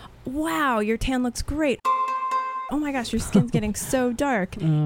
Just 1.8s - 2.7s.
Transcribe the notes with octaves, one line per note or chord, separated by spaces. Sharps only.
C5 D6
C5
C5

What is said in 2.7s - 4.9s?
Oh my gosh, your skin's getting so dark. Mm.